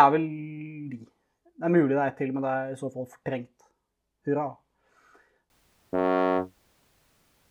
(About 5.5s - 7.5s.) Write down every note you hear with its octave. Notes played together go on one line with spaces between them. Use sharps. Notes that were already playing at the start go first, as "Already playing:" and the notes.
F#2